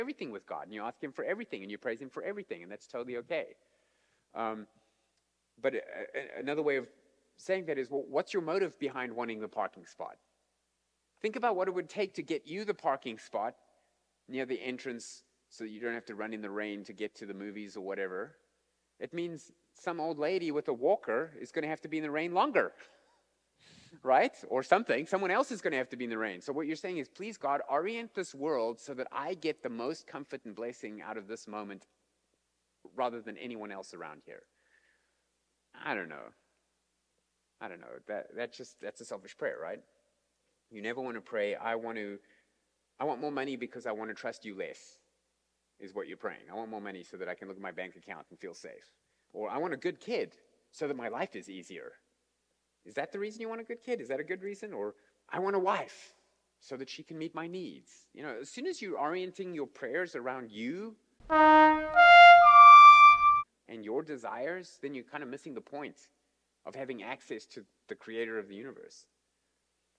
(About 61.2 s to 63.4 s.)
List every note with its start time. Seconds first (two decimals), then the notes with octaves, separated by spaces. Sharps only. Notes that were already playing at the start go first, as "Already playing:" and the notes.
61.31 D#4
61.96 F5
62.44 D6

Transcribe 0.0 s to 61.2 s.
everything with God and you ask Him for everything and you praise Him for everything, and that's totally okay. Um, but uh, another way of saying that is, well, what's your motive behind wanting the parking spot? Think about what it would take to get you the parking spot near the entrance so that you don't have to run in the rain to get to the movies or whatever. It means some old lady with a walker is going to have to be in the rain longer. right? Or something. Someone else is going to have to be in the rain. So, what you're saying is, please, God, orient this world so that I get the most comfort and blessing out of this moment rather than anyone else around here. I don't know. I don't know. That that's just that's a selfish prayer, right? You never want to pray, I want to I want more money because I want to trust you less. Is what you're praying. I want more money so that I can look at my bank account and feel safe. Or I want a good kid so that my life is easier. Is that the reason you want a good kid? Is that a good reason? Or I want a wife so that she can meet my needs. You know, as soon as you're orienting your prayers around you